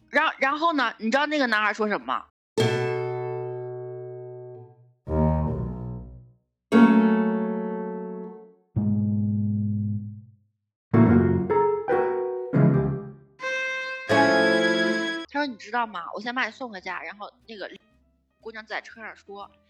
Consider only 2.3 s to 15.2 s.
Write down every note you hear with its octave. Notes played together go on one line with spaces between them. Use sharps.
B2 A4
D#2
B1
F#3 A3 A#3 C#4 C#5
G#2 B2 G#3
A2 C#3 E3 A3 A#3 F#4
F#2 C#3 A#3 F4 F#4
G#4 A4 A#5
F#4 A#4 B4 G5
C#3 E3 F3 G#3 B3 C#4
C#2 G4
C5
F3 A3 C#4 E4 G#6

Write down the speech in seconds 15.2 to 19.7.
他说你知道吗？我先把你送回家，然后那个。姑娘在车上说，